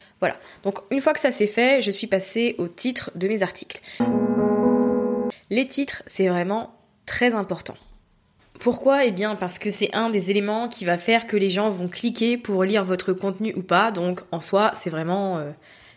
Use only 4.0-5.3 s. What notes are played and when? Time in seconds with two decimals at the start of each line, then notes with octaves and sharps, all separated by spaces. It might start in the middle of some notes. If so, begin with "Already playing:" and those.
Already playing: A#2 B3
4.11 G#3
4.38 G#3
4.63 B3
4.89 B3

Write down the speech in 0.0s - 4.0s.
Voilà. Donc une fois que ça c'est fait, je suis passée au titre de mes articles.